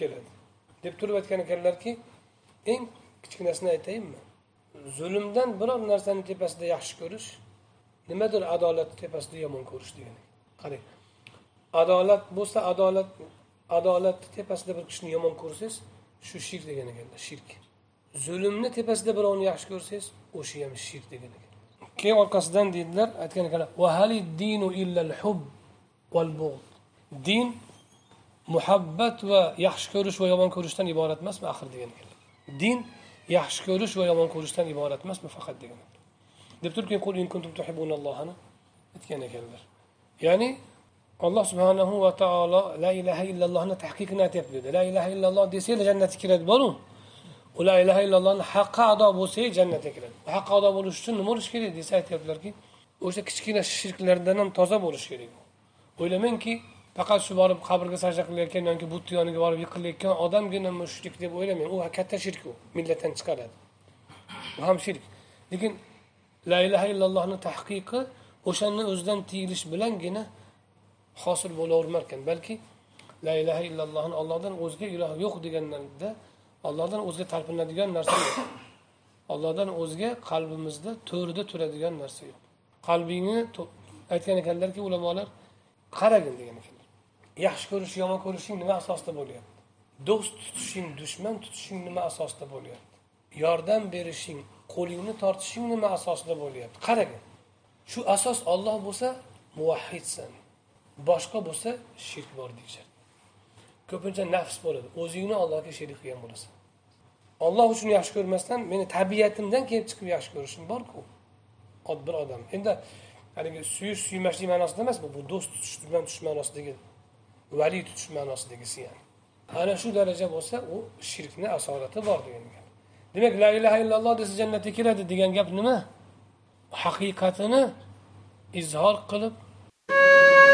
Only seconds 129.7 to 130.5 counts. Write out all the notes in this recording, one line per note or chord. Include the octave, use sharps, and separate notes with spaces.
C#5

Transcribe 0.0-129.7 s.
keladi. Deb turib aytgan ekanlarki eng kichkinasini aytayinmi? Zulmdan biror narsani tepasida yaxshi ko'rish nimadir adolat tepasida yomon ko'rish degan qarang adolat bo'lsa adolat adolatni tepasida bir kishini yomon ko'rsangiz shu shirk degan ekanda shirk. Zulmni tepasida birovni yaxshi ko'rsangiz o'sha ham shirk degan ekan keyin orqasidan deydilar aytgan ekanlar din muhabbat va yaxshi ko'rish va yomon ko'rishdan iborat emasmi axir degan ekanlar din yaxshi ko'rish va yomon ko'rishdan iborat emasmi faqat degan deb turib aytgan ekanlar. Ya'ni alloh subhanahu va taolo la ilaha illallohni tahqiqini aytyapti dedi. La ilaha illalloh desanglar jannatga kiradi boru. U la ilaha illallohni haqqi ado bo'lsangiz jannatga kiradi. Haqqi ado bo'lish uchun nima bo'lishi kerak desa aytyaptilarki o'sha kichkina shirklardan ham toza bo'lish kerak. O'ylamangki faqat shu borib qabrga sajda qilayotgan yoki butni yoniga borib yiqilayotgan odamgina mushrik deb o'ylamang. U katta shirk u. Millatdan chiqaradi. Bu ham shirk. Lekin la ilaha illallohni tahqiqi o'shani o'zidan tiyilish bilangina hosil bo'lavermar ekan balki la ilaha illallohni ollohdan o'zga iloh yo'q deganlarda ollohdan o'zga talpinadigan narsa yo'q. Ollohdan o'zga qalbimizda to'rida turadigan narsa yo'q. Qalbingni aytgan ekanlarki ulamolar qaragin degan ekanlar. Yaxshi ko'rish yomon ko'rishing nima asosida bo'lyapti? Do'st tutishing dushman tutishing nima asosida bo'lyapti? Yordam berishing qo'lingni tortishing nima asosida bo'lyapti? Qaragin shu asos olloh bo'lsa muvahhidsan. Boshqa bo'lsa shirk bor deyishadi. Ko'pincha nafs bo'ladi. O'zingni allohga sherik qilgan bo'lasan. Olloh uchun yaxshi ko'rmasdan meni tabiatimdan kelib chiqib yaxshi ko'rishim borku. Bir odam. Endi haligi suyish suymashlik ma'nosida emas bu bu do'st tutish dushman tutish ma'nosidagi vali tutish ma'nosidagisi ya'ni ana shu daraja bo'lsa u shirkni asorati bor degan gap demak la ilaha illalloh desa jannatga kiradi degan gap nima? Haqiqatini izhor qilib